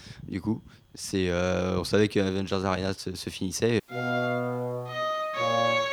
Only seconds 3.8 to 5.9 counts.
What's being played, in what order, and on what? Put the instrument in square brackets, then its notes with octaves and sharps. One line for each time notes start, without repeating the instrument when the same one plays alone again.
[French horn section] B2 [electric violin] F5
[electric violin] D#5
[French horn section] A#2 [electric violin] C#5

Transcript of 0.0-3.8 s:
Du coup, c'est, euh, on savait que Avengers Arena se, se finissait.